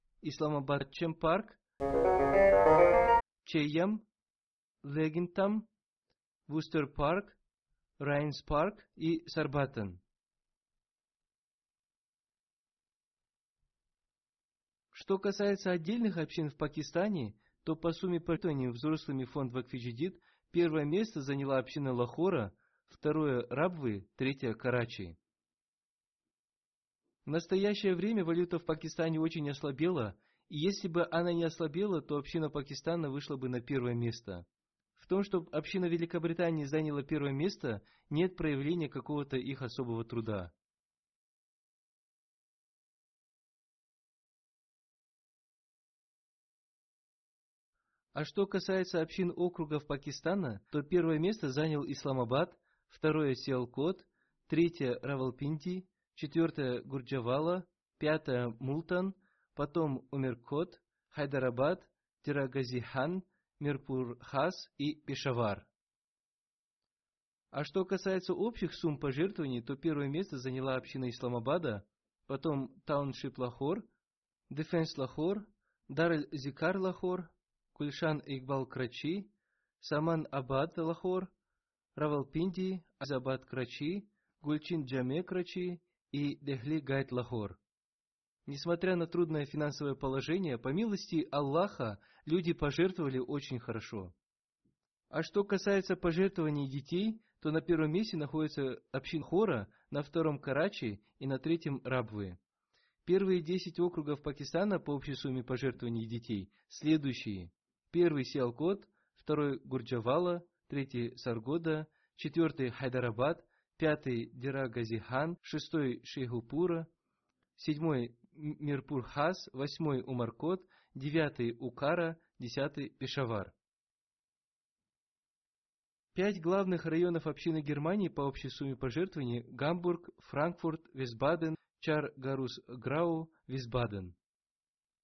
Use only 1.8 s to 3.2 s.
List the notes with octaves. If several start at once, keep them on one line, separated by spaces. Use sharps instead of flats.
C#3
C#2
F#3
C#3
G3
G2
D#3
F3
A#3
A#4